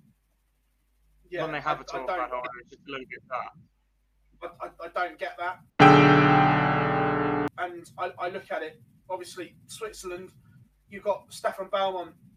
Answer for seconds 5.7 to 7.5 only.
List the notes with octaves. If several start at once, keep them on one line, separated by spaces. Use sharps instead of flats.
B1 D3 G#4 G5 E6